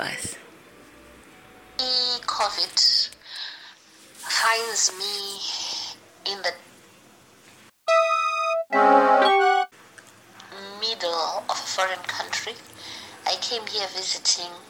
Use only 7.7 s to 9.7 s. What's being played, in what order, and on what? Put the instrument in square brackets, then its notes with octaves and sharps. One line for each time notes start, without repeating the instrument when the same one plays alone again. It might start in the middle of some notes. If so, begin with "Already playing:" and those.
[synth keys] E5 [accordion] D#6
[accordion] G#3 C4 C#4 [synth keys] E5
[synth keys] G4 C#6
[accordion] F#5 F#6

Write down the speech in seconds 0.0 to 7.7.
us. COVID finds me in the